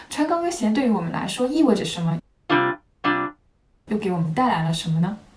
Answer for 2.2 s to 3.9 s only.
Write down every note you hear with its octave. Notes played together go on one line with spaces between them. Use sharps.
C3 G3 D4 F4
C3 G3 D4 F4